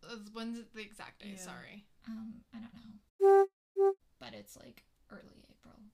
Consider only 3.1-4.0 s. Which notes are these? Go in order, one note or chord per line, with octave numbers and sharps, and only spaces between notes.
G4
G4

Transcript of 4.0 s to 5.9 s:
but it's like early April.